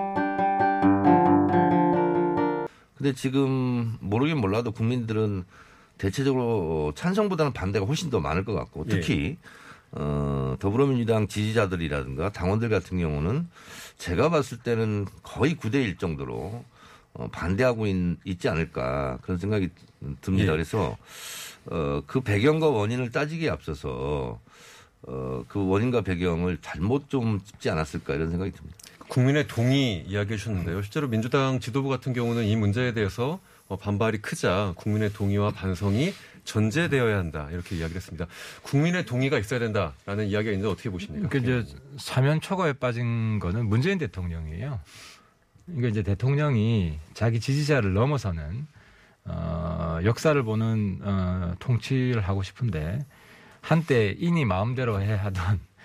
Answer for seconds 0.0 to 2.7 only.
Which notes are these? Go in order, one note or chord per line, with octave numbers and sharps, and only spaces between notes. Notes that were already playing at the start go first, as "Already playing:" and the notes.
Already playing: G3
D4 G4
G3
D4 G4
G2
D3 F3
G2
D3 F3
F3
D4 A#4
F3
D4 A#4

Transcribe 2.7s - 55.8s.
근데 지금 모르긴 몰라도 국민들은 대체적으로 찬성보다는 반대가 훨씬 더 많을 것 같고 특히 어, 더불어민주당 지지자들이라든가 당원들 같은 경우는 제가 봤을 때는 거의 9대 1 정도로 어, 반대하고 있, 지 않을까 그런 생각이 듭니다. 예. 그래서 어, 그 배경과 원인을 따지기에 앞서서 어, 그 원인과 배경을 잘못 좀 짚지 않았을까 이런 생각이 듭니다. 국민의 동의 이야기해 주셨는데요. 실제로 민주당 지도부 같은 경우는 이 문제에 대해서 어, 반발이 크자 국민의 동의와 반성이 전제되어야 한다 이렇게 이야기를 했습니다. 국민의 동의가 있어야 된다라는 이야기가 있는데 어떻게 보십니까? 그러니까 이제 사면 초과에 빠진 거는 문재인 대통령이에요. 그러니까 이제 대통령이 자기 지지자를 넘어서는 어, 역사를 보는 어, 통치를 하고 싶은데 한때 인이 마음대로 해 하던